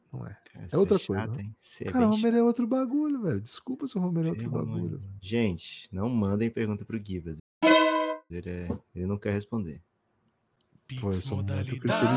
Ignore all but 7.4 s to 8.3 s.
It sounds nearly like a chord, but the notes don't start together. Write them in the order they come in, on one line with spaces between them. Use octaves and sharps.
D#4 B4 C5